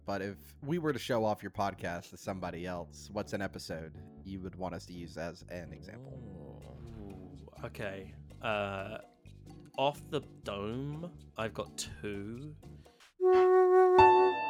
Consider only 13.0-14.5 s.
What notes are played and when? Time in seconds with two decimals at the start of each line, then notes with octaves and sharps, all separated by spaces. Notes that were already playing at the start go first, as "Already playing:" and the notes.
13.21 F#4
13.98 A5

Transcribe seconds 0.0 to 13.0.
But if we were to show off your podcast to somebody else, what's an episode you would want us to use as an example? Ooh, okay. Uh, off the dome, I've got two.